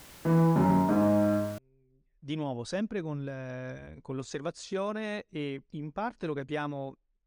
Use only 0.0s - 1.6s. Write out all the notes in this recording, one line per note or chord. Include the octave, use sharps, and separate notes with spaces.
E3
F#2
G#2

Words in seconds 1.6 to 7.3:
di nuovo, sempre con, le, con l'osservazione e in parte lo capiamo